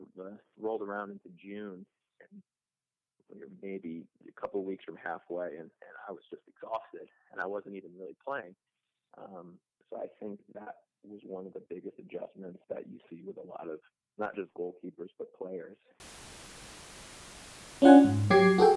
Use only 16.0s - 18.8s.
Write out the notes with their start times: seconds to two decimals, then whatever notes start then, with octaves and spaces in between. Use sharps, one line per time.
17.82 C#4 D4 F4 F#5 G#5
18.04 G#2
18.30 F#3 G4 D6 G#6 C7
18.58 F#4 G#4 A4 G5